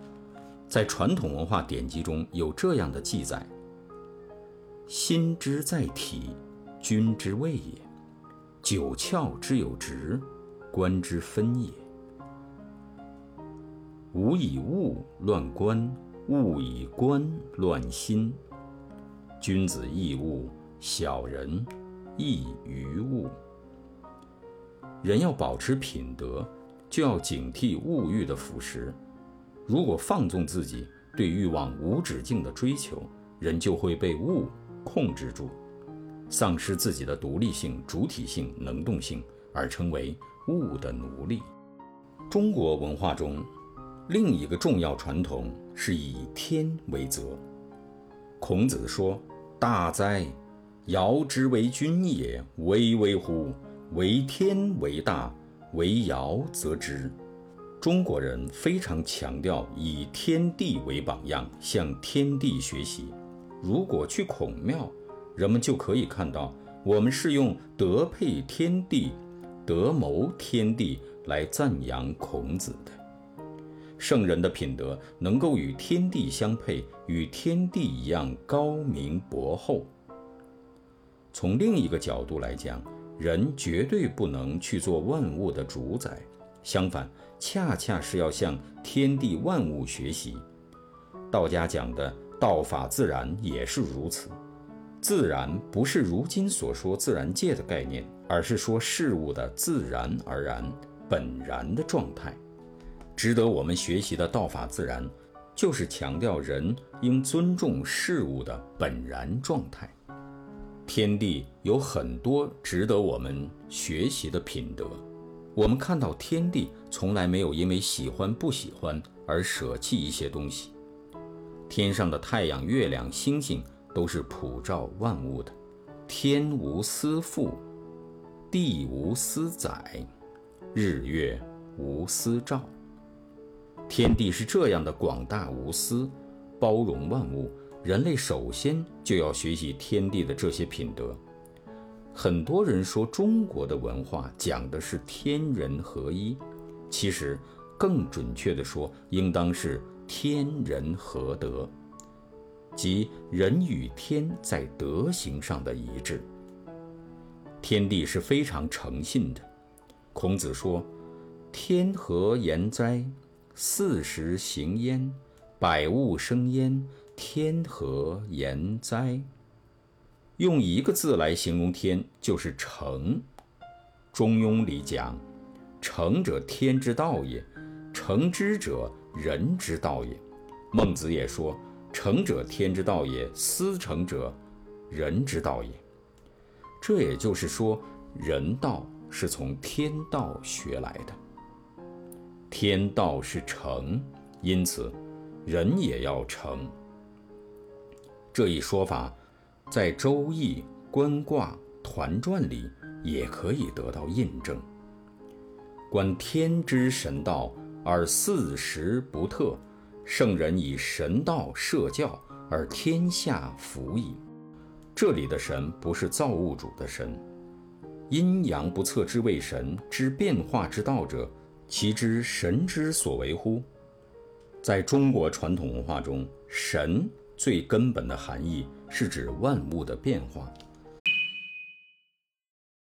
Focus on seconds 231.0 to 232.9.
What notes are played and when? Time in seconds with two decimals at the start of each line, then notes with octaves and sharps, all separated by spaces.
231.06 D#7 F#7